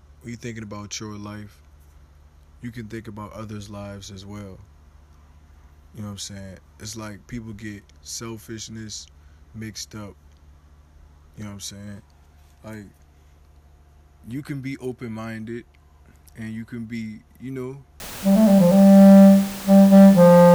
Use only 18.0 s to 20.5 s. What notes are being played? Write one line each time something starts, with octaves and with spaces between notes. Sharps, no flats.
G3
A3
G3
F3
G3
G3
G3
F3